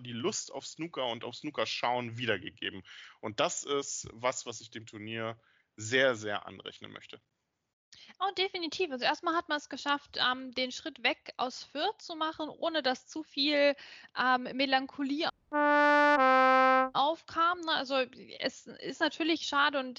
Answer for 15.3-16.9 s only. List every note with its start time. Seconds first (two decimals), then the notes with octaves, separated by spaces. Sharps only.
15.54 D4
16.18 C4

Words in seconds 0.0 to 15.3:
die Lust auf Snooker und auf Snooker schauen wiedergegeben. Und das ist was, was ich dem Turnier sehr, sehr anrechnen möchte. Oh, definitiv. Also erstmal hat man es geschafft, ähm, den Schritt weg aus Fürth zu machen, ohne dass zu viel ähm, Melancholie